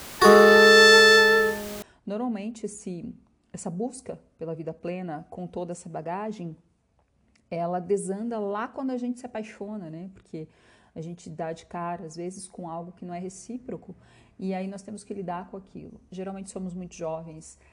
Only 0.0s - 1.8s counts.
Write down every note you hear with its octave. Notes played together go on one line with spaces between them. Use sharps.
G#3 F#4 A4 A5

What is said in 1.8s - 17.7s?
Normalmente, esse, essa busca pela vida plena, com toda essa bagagem, ela desanda lá quando a gente se apaixona, né? Porque a gente dá de cara, às vezes, com algo que não é recíproco, e aí nós temos que lidar com aquilo. Geralmente somos muito jovens,